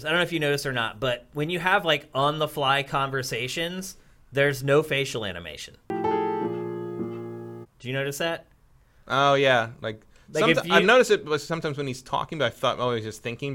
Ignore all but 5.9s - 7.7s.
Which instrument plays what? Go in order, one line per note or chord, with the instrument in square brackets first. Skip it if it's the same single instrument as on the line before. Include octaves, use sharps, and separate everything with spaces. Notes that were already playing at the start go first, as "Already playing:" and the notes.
Already playing: [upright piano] A2 F3 G4
A4
G#4
A#2 F3
A#2 F3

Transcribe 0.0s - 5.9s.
I don't know if you noticed or not, but when you have like on the fly conversations, there's no facial animation.